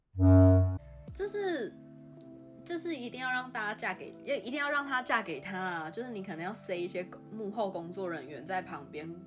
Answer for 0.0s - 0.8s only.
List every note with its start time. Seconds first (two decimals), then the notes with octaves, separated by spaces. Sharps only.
0.17 F#2